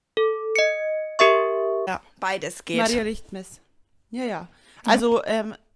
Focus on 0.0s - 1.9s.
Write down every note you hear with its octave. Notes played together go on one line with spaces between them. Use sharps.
A4
D#5 C#7
G4 A#4 E5 C#6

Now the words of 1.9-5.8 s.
Ja, beides geht. Maria Lichtmess. Ja, ja. Also, ähm,